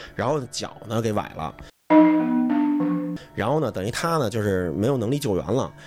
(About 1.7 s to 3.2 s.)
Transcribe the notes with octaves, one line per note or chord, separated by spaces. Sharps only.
F3 D#4 D#5
B3
D4
F3